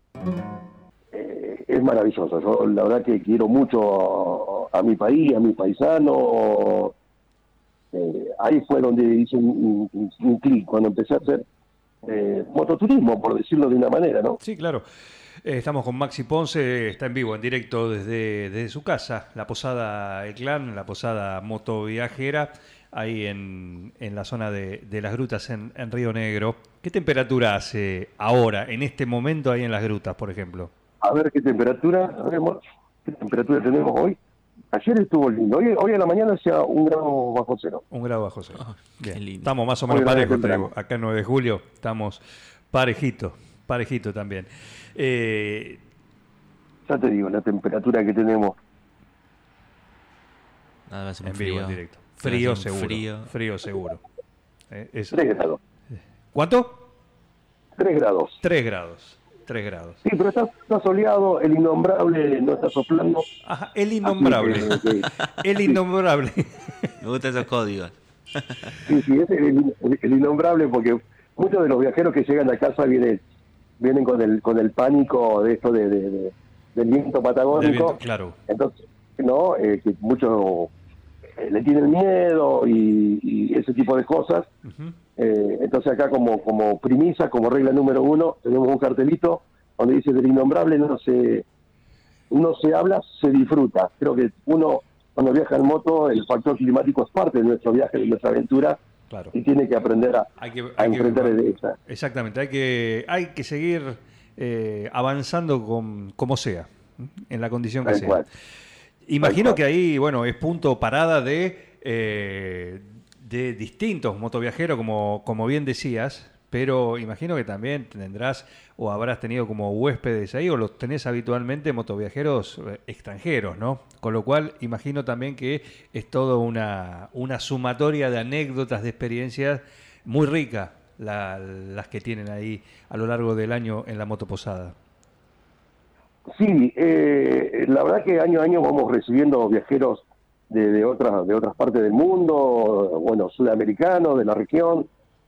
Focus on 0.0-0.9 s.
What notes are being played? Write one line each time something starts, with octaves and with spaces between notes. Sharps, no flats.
C3
F#2
F#3
F3
G#2